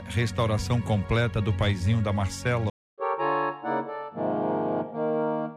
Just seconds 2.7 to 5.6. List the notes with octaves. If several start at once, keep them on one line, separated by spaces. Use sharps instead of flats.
G4 A4 A#4 C#5
D3 F4 A4 C#5 G#5 A#5
C#3 A#3 D#4 E4 D5 F#5
A4 D5
G#2 C3 D#3 F3 G#3 A#3
D#3 A#3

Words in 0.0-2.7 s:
restauração completa do paizinho da Marcela,